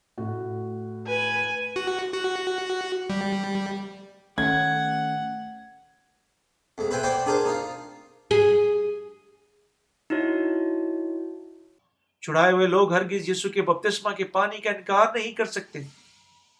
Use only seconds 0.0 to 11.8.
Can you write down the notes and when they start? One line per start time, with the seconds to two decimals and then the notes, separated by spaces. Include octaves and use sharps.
0.18 A2 F#4
1.07 B4 G#5
1.76 F#4
2.13 F#4
3.10 G3
4.38 D#3 A3 C#4 F#5 G#6
6.78 F2 G#3
6.91 B4 C5 E5 G5 G#5
7.03 C5 D5 F#5 G5 B5 C6
7.26 D4 G#4 A#4 C5
7.45 D#4 F4
8.31 G#4
10.10 D#4 E4 F#4 C#5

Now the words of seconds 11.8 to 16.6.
چھڑائے ہوئے لوگ ہرگز یسو کے بپتسمہ کے پانی کا انکار نہیں کر سکتے۔